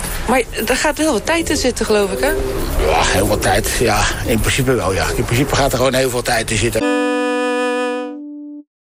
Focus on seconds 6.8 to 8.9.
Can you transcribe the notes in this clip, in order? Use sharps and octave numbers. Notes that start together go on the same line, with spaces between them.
B3 D4